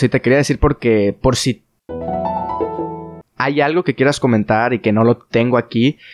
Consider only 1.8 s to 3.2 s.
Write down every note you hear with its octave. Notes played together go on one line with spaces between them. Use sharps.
E2 B4
E5
F#3 F#5
E5
F#3 A5
A5
F#3
B5
E3 A4
E3 A4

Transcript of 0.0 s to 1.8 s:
sí te quería decir porque por si